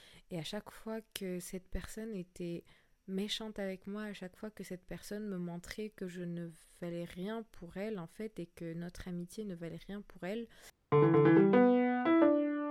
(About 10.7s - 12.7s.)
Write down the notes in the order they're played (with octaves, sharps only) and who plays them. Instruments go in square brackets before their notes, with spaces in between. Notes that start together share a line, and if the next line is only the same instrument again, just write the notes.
[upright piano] D3
E3
D3
E3
G3
B3
E4
D4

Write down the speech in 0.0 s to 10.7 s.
Et à chaque fois que cette personne était méchante avec moi, à chaque fois que cette personne me montrait que je ne valais rien pour elle en fait et que notre amitié ne valait rien pour elle,